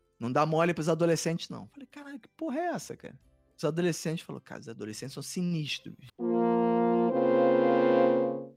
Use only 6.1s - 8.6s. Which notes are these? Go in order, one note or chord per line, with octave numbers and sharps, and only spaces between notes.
F3 A#3 F4
C#3 A#3 C4 F4 B4 C5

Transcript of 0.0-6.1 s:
Não dá mole pros adolescentes, não. Falei, caralho, que porra é essa, cara? Os adolescentes falaram, cara, os adolescentes são sinistros.